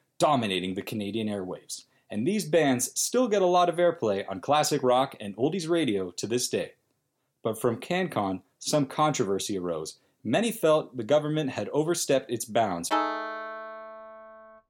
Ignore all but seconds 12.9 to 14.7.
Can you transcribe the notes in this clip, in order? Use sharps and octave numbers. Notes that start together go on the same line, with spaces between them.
A3 D#4 G#4 A4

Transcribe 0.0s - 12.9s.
dominating the Canadian airwaves. And these bands still get a lot of airplay on classic rock and oldies radio to this day. But from CanCon, some controversy arose. Many felt the government had overstepped its bounds